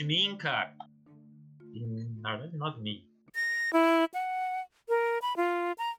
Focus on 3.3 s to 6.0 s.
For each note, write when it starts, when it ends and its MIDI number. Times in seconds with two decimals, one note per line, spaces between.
3.35 3.72 94
3.73 4.05 64
4.14 4.61 78
4.89 5.18 70
5.22 5.36 83
5.37 5.72 65
5.78 5.90 82